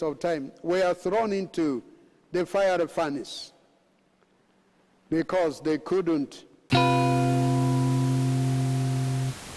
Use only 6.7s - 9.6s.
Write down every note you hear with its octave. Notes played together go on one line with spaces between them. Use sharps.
C3 F4 B4